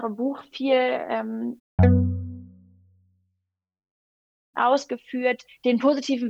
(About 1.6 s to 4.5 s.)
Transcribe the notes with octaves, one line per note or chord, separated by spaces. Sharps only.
F#2 B3